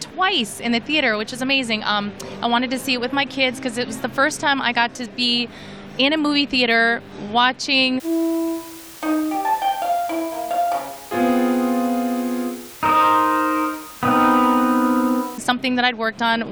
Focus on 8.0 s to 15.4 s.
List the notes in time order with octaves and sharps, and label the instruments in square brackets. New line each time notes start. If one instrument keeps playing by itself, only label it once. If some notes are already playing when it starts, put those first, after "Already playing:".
[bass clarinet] E4
[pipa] D#4
G4
A5
G5
F5
E4
A#3
F5
C#3
[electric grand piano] B3 C4 F4 G#4
[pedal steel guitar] D#4 A#4 C5 D#5
B3 C4 D#4 A#4 B4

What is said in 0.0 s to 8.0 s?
twice in the theater, which is amazing. Um, I wanted to see it with my kids because it was the first time I got to be in a movie theater watching